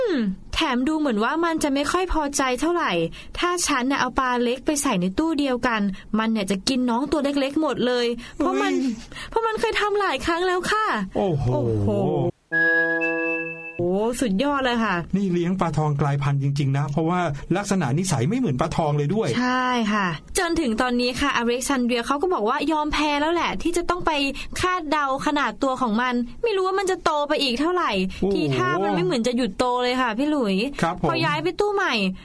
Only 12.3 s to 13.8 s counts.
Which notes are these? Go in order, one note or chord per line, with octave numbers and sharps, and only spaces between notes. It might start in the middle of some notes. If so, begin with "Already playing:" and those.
E3 G#6
E7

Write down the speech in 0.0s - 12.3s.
แถมดูเหมือนว่ามันจะไม่ค่อยพอใจเท่าไหร่ถ้าฉันเนี่ยเอาปลาเล็กไปใส่ในตู้เดียวกันมันเนี่ยจะกินน้องตัวเล็กๆหมดเลย เพราะมันเฮ้ยเพราะมันเคยทำหลายครั้งแล้วค่ะโอ้โหโอ้โห